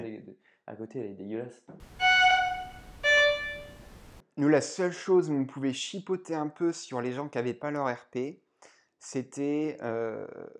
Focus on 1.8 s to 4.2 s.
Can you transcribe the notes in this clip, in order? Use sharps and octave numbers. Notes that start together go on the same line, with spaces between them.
F#5
D5